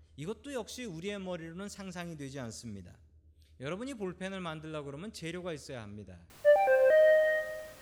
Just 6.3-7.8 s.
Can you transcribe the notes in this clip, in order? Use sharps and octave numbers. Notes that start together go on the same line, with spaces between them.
D5
G5
C5
C5
D#5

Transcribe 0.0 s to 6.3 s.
이것도 역시 우리의 머리로는 상상이 되지 않습니다. 여러분이 볼펜을 만들려고 그러면 재료가 있어야 합니다.